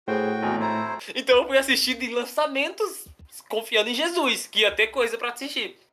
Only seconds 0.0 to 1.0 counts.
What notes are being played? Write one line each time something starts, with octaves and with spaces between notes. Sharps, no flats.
A2 F#4 G#4 C5 G5
G#1 E2 G#5
A3 E4 C5 A#5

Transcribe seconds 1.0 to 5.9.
Então eu fui assistindo em lançamentos, confiando em Jesus, que ia ter coisa para assistir.